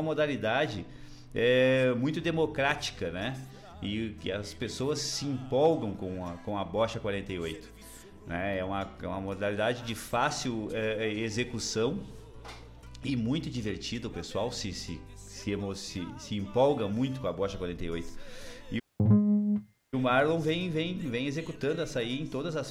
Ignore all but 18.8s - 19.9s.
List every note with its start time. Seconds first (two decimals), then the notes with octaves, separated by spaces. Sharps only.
19.00 G#2
19.05 A2
19.10 G#3